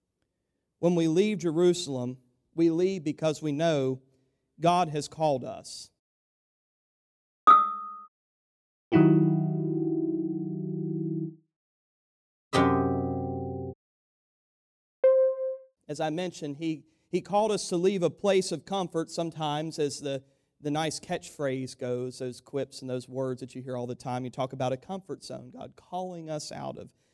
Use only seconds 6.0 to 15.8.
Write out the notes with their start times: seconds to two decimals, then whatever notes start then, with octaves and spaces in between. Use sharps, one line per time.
7.47 D#6 E6
8.92 D#3 F#3 D#4 E4 F#4 G4
12.53 F#2 C3 G4 D#5 E5
15.04 C5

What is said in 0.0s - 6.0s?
When we leave Jerusalem, we leave because we know God has called us.